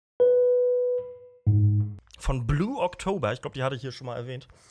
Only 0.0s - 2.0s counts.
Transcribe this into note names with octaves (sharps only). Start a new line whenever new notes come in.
B4
G#2